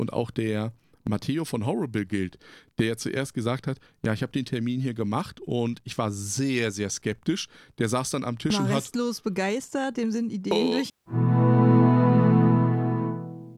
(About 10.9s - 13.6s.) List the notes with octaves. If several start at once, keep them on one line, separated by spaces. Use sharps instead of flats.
B2 E3 G#3 A3 B3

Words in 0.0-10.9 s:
Und auch der Matteo von Horrible Guild, der ja zuerst gesagt hat, ja, ich habe den Termin hier gemacht und ich war sehr, sehr skeptisch. Der saß dann am Tisch War und hat restlos begeistert, dem sind Ideen Oh, durch